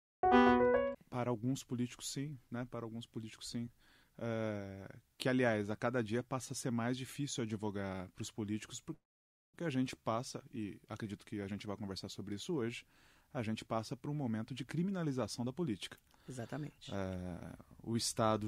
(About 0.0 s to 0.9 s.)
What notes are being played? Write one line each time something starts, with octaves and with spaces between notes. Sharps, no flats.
F#4
B3 G4
F#4
B4
C#5